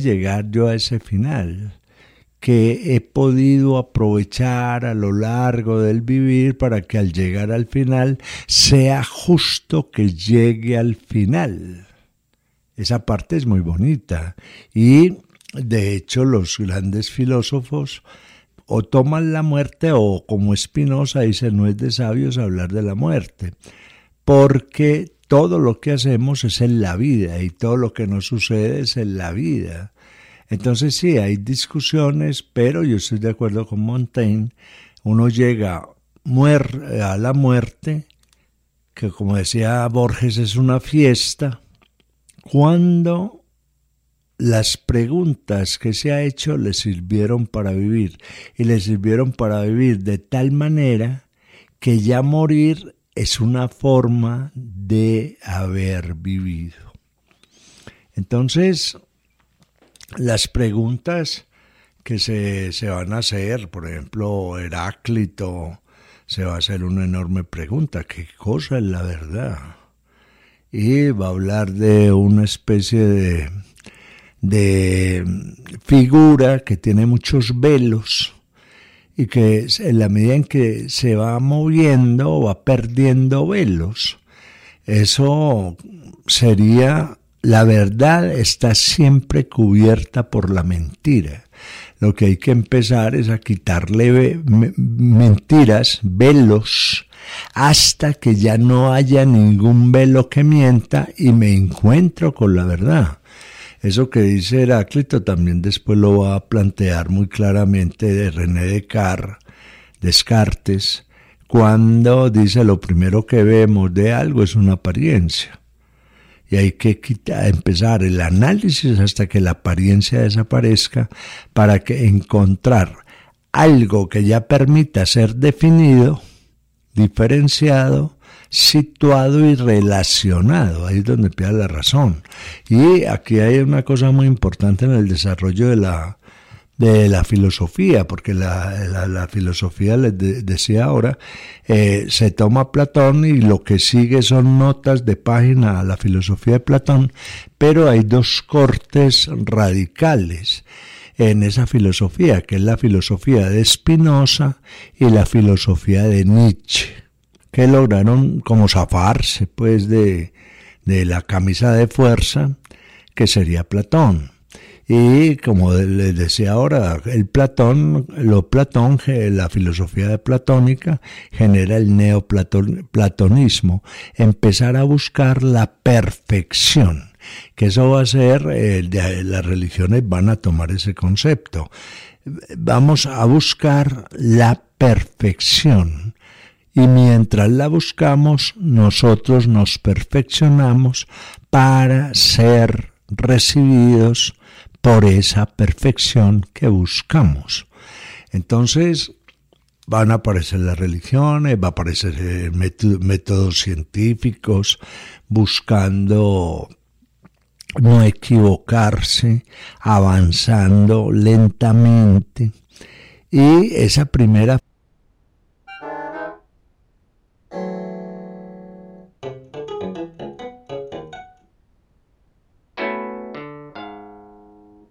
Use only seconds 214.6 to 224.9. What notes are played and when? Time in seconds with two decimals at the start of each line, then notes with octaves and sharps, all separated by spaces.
215.68 G5 F6
215.81 D#3 G#3 D4 A4 F#5
216.12 E3 G#3 D#4 E4
217.51 E3 F#3 A3 C4
219.23 C3
219.54 D3
219.68 G#4
219.81 F#2
219.96 E3
220.20 C#2
220.39 B3
220.70 C#3
220.92 D#2
221.13 F#5
222.77 A3 B3 C#4 E4 F#4 B4
223.35 D3
223.75 G#2 F5